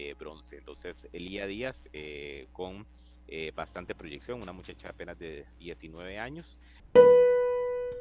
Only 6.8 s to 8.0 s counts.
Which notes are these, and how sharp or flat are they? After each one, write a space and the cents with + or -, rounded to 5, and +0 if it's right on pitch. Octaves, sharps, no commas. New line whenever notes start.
B4 -5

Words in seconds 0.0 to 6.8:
bronce. Entonces, Elía Díaz con bastante proyección, una muchacha apenas de 19 años